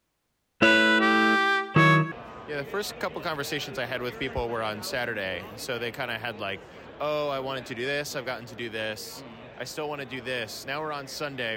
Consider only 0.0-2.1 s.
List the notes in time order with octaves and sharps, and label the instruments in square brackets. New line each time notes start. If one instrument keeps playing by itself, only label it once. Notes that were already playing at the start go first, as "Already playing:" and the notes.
[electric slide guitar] A3 E4 C#5 [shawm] B4
[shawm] G4
[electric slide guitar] D#3 F#3 E4 [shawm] C#5